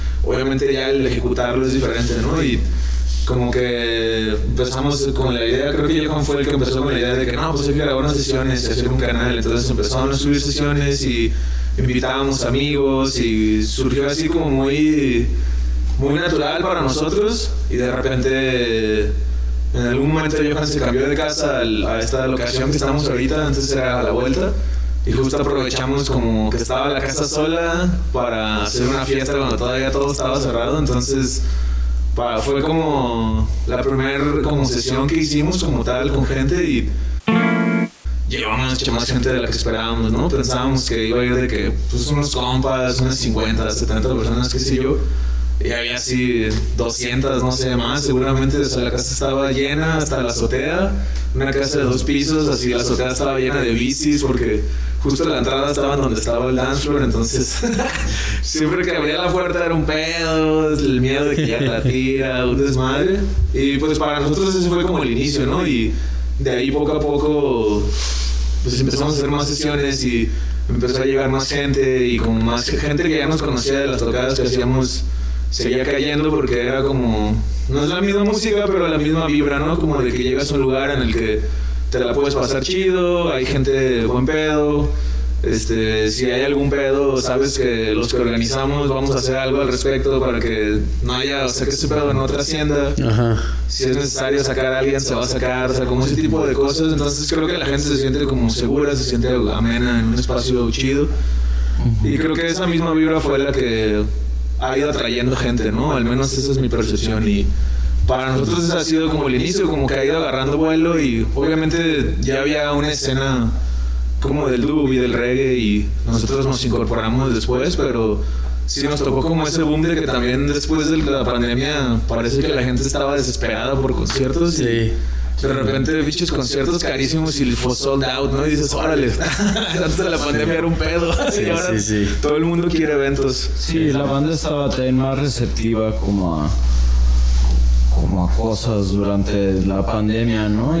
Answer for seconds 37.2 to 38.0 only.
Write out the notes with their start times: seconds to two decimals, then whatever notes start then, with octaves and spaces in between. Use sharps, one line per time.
37.28 A3
37.32 F3
37.35 A#3
37.39 C#4
37.43 E4